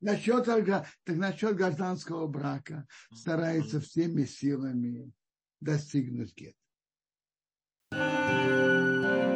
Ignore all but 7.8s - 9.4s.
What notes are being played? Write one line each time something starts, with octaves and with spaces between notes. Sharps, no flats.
D#3 C4 D4 F#6
C3 F3
F3 G3 A#3 C4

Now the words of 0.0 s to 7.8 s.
Насчет, так насчет гражданского брака старается всеми силами достигнуть гет.